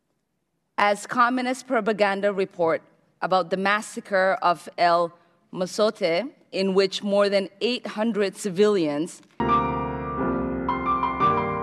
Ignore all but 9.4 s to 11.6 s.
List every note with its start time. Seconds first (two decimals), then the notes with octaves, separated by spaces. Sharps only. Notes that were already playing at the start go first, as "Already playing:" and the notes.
Already playing: D2 C3 F3 A#3 A#5
9.49 D6
10.17 C2 A#2 F3
10.69 C6
10.86 D6
11.03 C6
11.20 G2 D#3 A#3 D6
11.37 C6